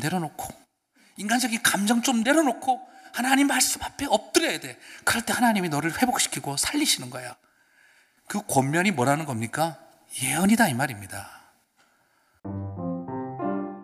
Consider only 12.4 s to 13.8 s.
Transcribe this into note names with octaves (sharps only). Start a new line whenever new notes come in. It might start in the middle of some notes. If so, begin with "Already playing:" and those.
G2
F3 C4
C3
G3 D4 F4